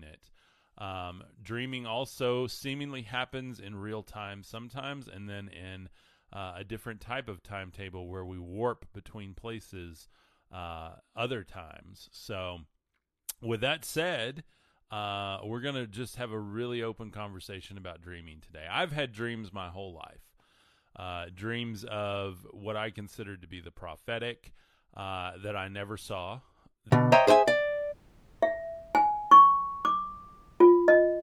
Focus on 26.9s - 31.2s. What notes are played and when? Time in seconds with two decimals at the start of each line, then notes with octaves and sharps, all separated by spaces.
26.92 B2 D3
27.12 C5 C#5 D#5 E5 G5 A#5
27.27 G#4 C5 E5 G5 G#5
27.48 D5
28.42 E5
28.95 G#5
29.31 C#6
29.85 D6
30.60 F4
30.88 D#5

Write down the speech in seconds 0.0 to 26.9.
it. Um, dreaming also seemingly happens in real time sometimes, and then in uh, a different type of timetable where we warp between places uh, other times. So, with that said, uh, we're going to just have a really open conversation about dreaming today. I've had dreams my whole life. Uh, dreams of what I considered to be the prophetic uh, that I never saw.